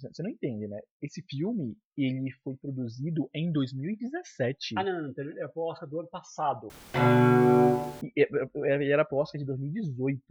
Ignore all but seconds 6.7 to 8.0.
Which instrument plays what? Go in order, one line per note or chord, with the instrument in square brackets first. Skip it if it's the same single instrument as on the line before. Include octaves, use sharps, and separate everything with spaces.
[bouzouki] B2 D3 F#4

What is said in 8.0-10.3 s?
E- e- Ele era pro Oscar de 2018.